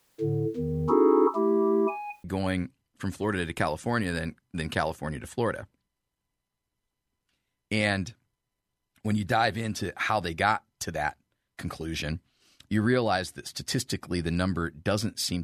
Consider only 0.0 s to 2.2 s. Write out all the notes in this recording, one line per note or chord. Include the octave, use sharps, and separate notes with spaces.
A2 D3
E2 D#3
C#4 D#4 E4 F#4 G#4 A4
A3 E4 G4
G#5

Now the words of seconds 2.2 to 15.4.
going from Florida to California than, than California to Florida. And when you dive into how they got to that conclusion, you realize that statistically the number doesn't seem